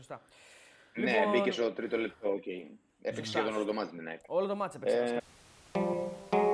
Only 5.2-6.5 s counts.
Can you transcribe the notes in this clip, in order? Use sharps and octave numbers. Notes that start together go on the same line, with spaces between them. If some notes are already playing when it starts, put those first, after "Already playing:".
F3 G3
F#3 G#3